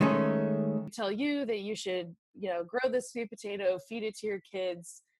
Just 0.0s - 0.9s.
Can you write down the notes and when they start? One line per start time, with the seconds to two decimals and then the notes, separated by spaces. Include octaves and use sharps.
0.01 D#3 G#3 A3 C#4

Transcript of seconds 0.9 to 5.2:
to tell you that you should, you know, grow this sweet potato, feed it to your kids,